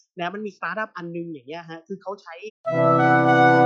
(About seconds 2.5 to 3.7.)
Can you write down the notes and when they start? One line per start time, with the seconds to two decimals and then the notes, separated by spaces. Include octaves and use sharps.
2.67 C3 E3 B3 D4 E5
2.98 F#5
3.28 F#5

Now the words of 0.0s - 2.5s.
นะมันมีสตาร์ทอัพอันนึงอย่างเงี้ยฮะคือเขาใช้